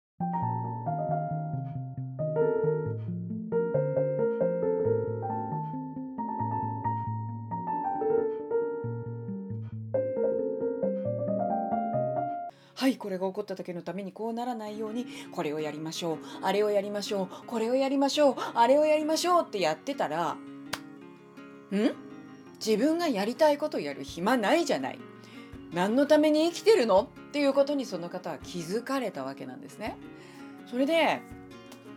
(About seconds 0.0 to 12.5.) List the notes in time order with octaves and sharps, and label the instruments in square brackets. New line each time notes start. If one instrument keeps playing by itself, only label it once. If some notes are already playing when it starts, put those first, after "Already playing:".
[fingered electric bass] F3 [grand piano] G5
[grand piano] A#5
[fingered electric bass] A#2 [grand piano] A5
[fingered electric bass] A#3 [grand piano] A5
[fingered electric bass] D#3 [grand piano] F5
[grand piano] D#5
[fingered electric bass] D#3 [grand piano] F5
[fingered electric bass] D#3
C3
C3
C3
[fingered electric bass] D#3 [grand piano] D#5
[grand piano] A#4
[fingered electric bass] C4 [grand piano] A4
[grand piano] A4
[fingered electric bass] D#3 [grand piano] A#4
[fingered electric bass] A2
F3
A3
[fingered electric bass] F3 [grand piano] A#4
[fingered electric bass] D3 [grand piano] C5
[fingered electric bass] D3 [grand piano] C5
[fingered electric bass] A3 [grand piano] A#4
[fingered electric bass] F3 [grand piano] C5
[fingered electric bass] C4 [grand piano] A4
[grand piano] A4
[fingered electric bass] A2 [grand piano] A#4
[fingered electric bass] A2
[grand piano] G5
[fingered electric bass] A3 [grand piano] A5
[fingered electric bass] D#3 [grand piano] A5
[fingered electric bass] C4
C4
[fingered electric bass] A3 [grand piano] A#5
[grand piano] A5
[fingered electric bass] A2 [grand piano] A#5
[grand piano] A5
[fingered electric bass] A2
[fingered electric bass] A2 [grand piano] A#5
[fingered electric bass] A2
A#3
[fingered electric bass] F3 [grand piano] A#5
[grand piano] A5
[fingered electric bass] D4
[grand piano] G5
[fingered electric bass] D4
[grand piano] A4
A#4
[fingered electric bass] D4 [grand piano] A4
[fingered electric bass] D4
[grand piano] A#4
[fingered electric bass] D4
A#2
A#2
G3
A2
A2
[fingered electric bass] D4 [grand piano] C5
[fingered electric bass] A3 [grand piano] A#4
[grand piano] C5
A#4
[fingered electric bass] C4 [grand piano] A4
[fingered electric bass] C4 [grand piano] A#4
[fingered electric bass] G3 [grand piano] C5
[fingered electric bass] A#2 [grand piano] D5
[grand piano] D5
[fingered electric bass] G3 [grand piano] D#5
[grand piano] F5
[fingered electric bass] A3 [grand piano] G5
[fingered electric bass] A3 [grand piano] F5
[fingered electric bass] C3 [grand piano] D#5
[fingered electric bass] D4 [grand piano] F5